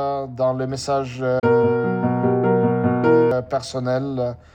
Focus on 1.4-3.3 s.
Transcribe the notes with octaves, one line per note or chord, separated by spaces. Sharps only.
B2 A#4
B2
F#3
B2
B2 G4
F#3 A#4
B2
B2
E3 A#4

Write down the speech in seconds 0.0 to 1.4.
dans les messages